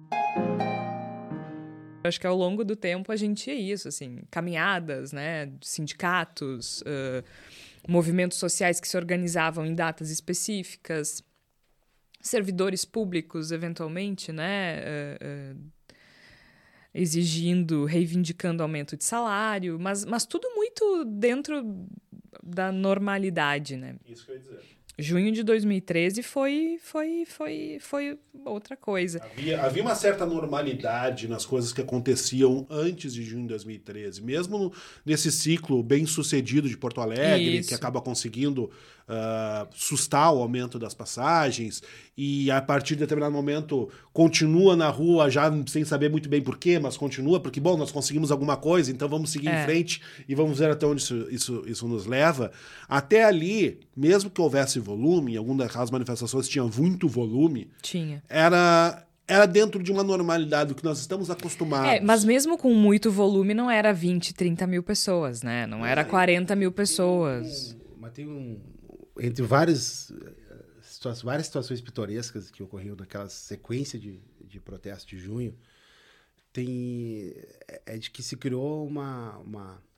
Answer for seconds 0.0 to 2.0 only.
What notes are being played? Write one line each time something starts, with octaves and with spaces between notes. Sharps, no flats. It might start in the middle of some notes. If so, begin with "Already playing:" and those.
Already playing: D#3
F5 G#5
A#2 F3 G#3 C4
D#5 G5
D#3